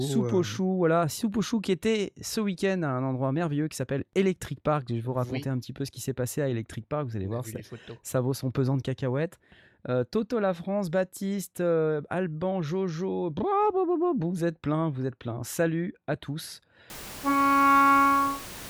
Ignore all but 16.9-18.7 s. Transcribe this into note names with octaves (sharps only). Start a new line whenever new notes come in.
C#4